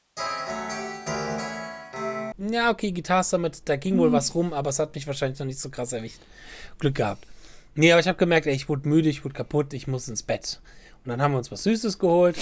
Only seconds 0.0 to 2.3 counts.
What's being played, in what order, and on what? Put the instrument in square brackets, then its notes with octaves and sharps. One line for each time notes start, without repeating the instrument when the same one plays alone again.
[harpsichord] C4 C#4 E4 G#4 D#5
F#2 A3 C#4
G4 F#5 G5
D2 E3 G4 A#4 C5 C6
C#4 E4 F#5
C3 A3